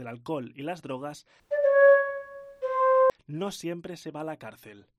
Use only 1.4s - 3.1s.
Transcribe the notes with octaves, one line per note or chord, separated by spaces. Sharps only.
D5
C#5
C5